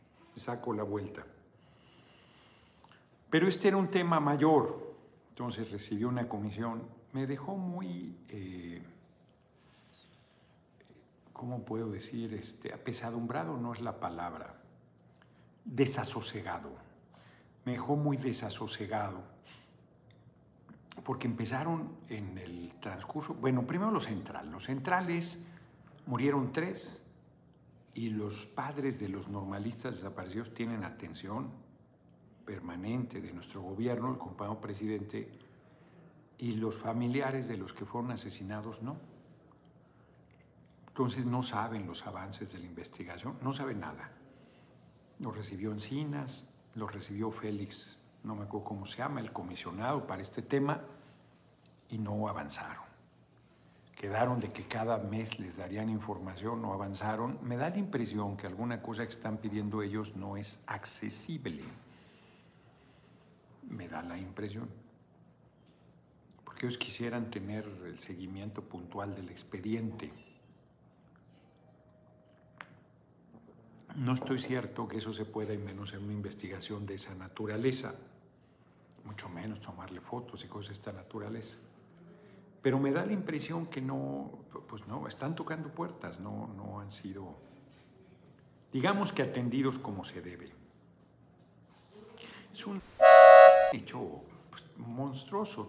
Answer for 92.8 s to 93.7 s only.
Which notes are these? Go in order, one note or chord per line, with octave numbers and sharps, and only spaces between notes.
C#5 D#5 E5 F#5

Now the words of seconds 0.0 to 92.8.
saco la vuelta. Pero este era un tema mayor, entonces recibió una comisión. Me dejó muy, eh, ¿cómo puedo decir? Este, apesadumbrado no es la palabra, desasosegado. Me dejó muy desasosegado, porque empezaron en el transcurso, bueno, primero lo central. Los centrales murieron tres, y los padres de los normalistas desaparecidos tienen atención permanente de nuestro gobierno, el compañero presidente, y los familiares de los que fueron asesinados no. Entonces no saben los avances de la investigación, no saben nada. Los recibió Encinas, los recibió Félix, no me acuerdo cómo se llama, el comisionado para este tema, y no avanzaron quedaron de que cada mes les darían información, no avanzaron, me da la impresión que alguna cosa que están pidiendo ellos no es accesible. Me da la impresión. Porque ellos quisieran tener el seguimiento puntual del expediente. No estoy cierto que eso se pueda, y menos en una investigación de esa naturaleza, mucho menos tomarle fotos y cosas de esta naturaleza. Pero me da la impresión que no, pues no, están tocando puertas, no, no han sido, digamos que atendidos como se debe. Es un